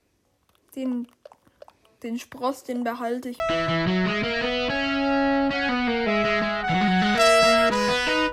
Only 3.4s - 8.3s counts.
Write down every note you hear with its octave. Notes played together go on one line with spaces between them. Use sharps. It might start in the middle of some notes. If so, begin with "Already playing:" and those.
Already playing: E5
E3
E3
F#3 E5
G#3
A#3
B3
C#4
C#4 F#5
B3
A#3
G#3 E5
G#3
G#3
F#5
E3
F#3
G#3
F#3
G#3
A#3 E5
A#3
G#3 B4
B3
D#4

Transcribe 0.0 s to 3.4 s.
Den, den Spross, den behalte ich